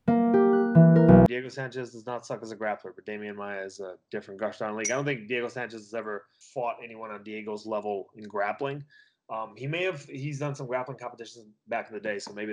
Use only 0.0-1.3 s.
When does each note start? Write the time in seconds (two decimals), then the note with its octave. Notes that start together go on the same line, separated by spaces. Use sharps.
0.08 A#3
0.33 G4
0.53 F#6
0.75 E3
0.96 A#4
1.08 B1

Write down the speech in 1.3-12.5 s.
Diego Sanchez does not suck as a grappler, but Demian Maia is a different gosh darn league. I don't think Diego Sanchez has ever fought anyone on Diego's level in grappling. Um, he may have he's done some grappling competitions back in the day, so maybe